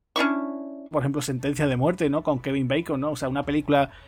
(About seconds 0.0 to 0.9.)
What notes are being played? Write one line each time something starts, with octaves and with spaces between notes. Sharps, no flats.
C#4 D4 E4 C#6